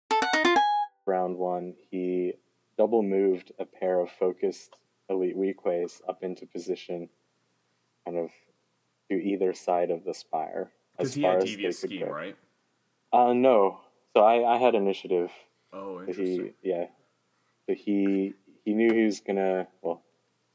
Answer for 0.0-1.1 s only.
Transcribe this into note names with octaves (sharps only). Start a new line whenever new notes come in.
A4
F#5
D#4
F4
G#5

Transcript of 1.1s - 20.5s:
round one, he double moved a pair of focused elite Weequays up into position, kind of to either side of the spire. Because as he far had devious scheme, go. right? Uh, no. So I, I had initiative Oh, interesting. he yeah so he he knew he was gonna well